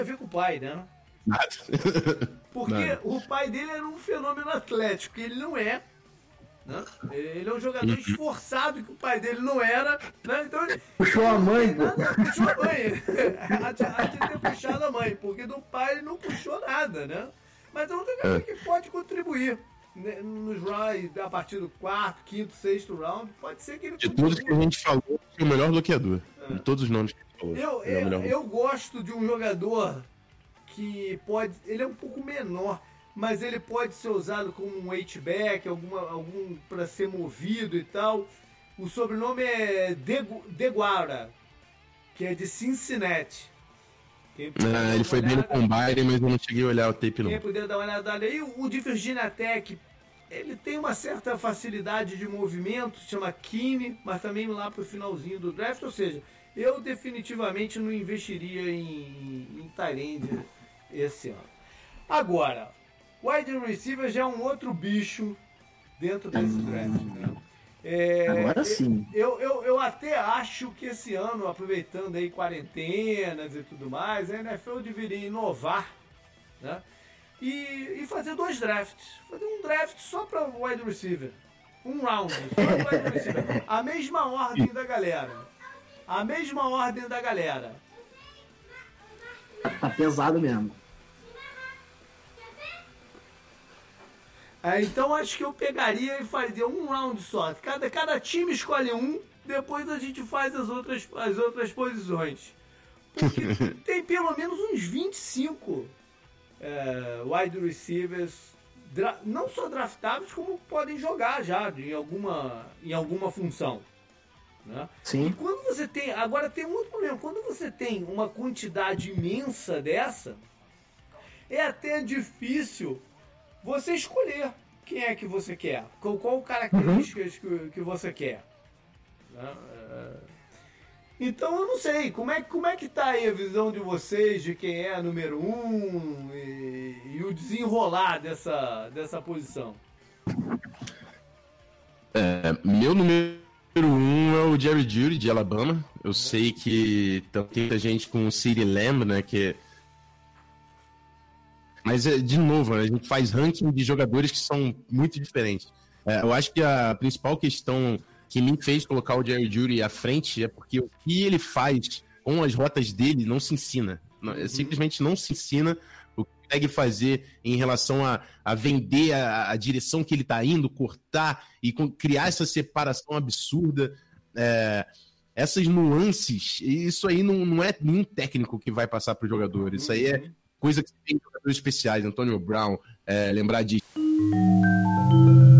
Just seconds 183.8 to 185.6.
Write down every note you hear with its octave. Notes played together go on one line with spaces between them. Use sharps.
D#4
G#2
F#3
F5
G6
A5
C3
E4
C3
D3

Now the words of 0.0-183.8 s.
ver com o pai, né? Nada. Porque Nada. o pai dele era um fenômeno atlético, ele não é. Né? Ele é um jogador uhum. esforçado que o pai dele não era. Né? Então, puxou a mãe, nada, Puxou a mãe. Há de ter puxado a mãe, porque do pai ele não puxou nada, né? Mas é um jogador é. que pode contribuir né, nos rounds a partir do quarto, quinto, sexto round. Pode ser que ele. De tudo que a gente falou, é o melhor bloqueador. É. De todos os nomes que a gente falou. Eu, é eu, eu gosto de um jogador que pode. Ele é um pouco menor mas ele pode ser usado como um H-back, alguma, algum para ser movido e tal. O sobrenome é Deguara, que é de Cincinnati. Ah, ele foi bem no combine, mas eu não cheguei a olhar o tape não. Quem puder dar uma olhada aí, o de Virginia Tech, ele tem uma certa facilidade de movimento, chama Kine, mas também lá pro finalzinho do draft, ou seja, eu definitivamente não investiria em, em Tyrande esse ano. Agora, Wide receiver já é um outro bicho dentro desse draft. Né? É, Agora sim. Eu, eu, eu até acho que esse ano, aproveitando aí quarentenas e tudo mais, a NFL deveria inovar né? e, e fazer dois drafts. Fazer um draft só para wide receiver. Um round, só para wide receiver. A mesma ordem da galera. A mesma ordem da galera. Tá pesado mesmo. É, então acho que eu pegaria e faria um round só. Cada, cada time escolhe um, depois a gente faz as outras, as outras posições. Porque tem pelo menos uns 25 é, wide receivers, não só draftados, como podem jogar já em alguma, em alguma função. Né? Sim. E quando você tem. Agora tem um outro problema. Quando você tem uma quantidade imensa dessa, é até difícil você escolher quem é que você quer, qual, qual características uhum. que, que você quer. Né? É, então eu não sei, como é, como é que tá aí a visão de vocês de quem é número um e, e o desenrolar dessa, dessa posição? É, meu número um é o Jerry Judy de Alabama. Eu sei que tem muita gente com o City Lamb, né, que é mas, é, de novo, a gente faz ranking de jogadores que são muito diferentes. É, eu acho que a principal questão que me fez colocar o Jerry Judy à frente é porque o que ele faz com as rotas dele não se ensina. Não, uhum. Simplesmente não se ensina o que consegue fazer em relação a, a vender a, a direção que ele está indo, cortar e com, criar essa separação absurda. É, essas nuances, isso aí não, não é nenhum técnico que vai passar para o jogador. Isso aí é uhum coisa que tem jogadores especiais, Antonio Brown, é, lembrar de